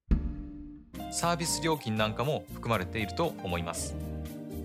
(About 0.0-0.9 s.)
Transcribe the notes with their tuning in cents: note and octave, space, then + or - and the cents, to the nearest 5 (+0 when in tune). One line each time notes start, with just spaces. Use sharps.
A#3 -15 D4 +0